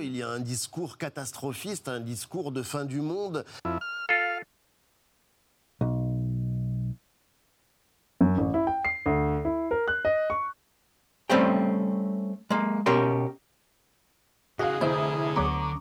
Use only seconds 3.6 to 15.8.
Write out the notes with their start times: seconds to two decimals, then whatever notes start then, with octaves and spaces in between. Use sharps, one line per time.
3.65 F2 E4
3.81 F6
4.09 F4 A4 F5
5.81 B1
8.21 F#2
8.38 A1
8.54 E4
8.67 G5
8.85 C7
9.06 D2
9.45 E4
9.71 A#4
9.88 F#6
10.05 D#5
10.30 C#6
11.30 G3 A3 C4 C#4 C5 G5
12.50 G#3 A#3
12.86 B2 C#4 G4 A#4 G5 C6
14.59 C#3 E3 F#4 G#4 D#5 F5
14.81 F1 D3 E4 C5 D#6
15.36 D2 F#3 B3 A#5 C#6 D6